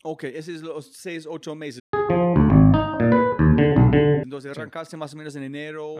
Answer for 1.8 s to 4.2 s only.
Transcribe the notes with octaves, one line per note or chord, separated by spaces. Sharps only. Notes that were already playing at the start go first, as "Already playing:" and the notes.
G#4
F3
D2
G#1
D#4
A#2
B4
D#2
D3
B1
D3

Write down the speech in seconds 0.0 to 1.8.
Ok, ese es los 6, 8 meses.